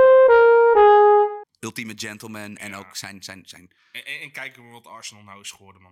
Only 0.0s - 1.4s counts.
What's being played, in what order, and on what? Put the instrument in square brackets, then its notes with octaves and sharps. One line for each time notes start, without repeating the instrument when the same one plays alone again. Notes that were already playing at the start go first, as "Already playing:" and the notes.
Already playing: [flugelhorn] C5
A#4
G#4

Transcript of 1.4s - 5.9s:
ultieme gentleman. En Ja. ook zijn, zijn, zijn, En, en, en kijken we wat Arsenal nou is geworden, man.